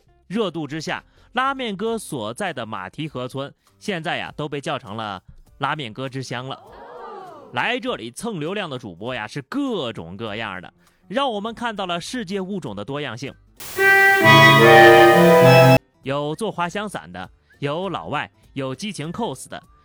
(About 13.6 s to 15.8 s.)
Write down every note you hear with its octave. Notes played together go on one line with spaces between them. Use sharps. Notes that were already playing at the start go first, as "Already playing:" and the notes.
G4
A2 C#3 E4 B5 C#6 D#6
F4 A#4 D5 D#5 G5
F3 E4 B4
C3 G#5 E6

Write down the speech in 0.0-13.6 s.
热度之下，拉面哥所在的马蹄河村现在呀都被叫成了拉面哥之乡了。来这里蹭流量的主播呀是各种各样的，让我们看到了世界物种的多样性。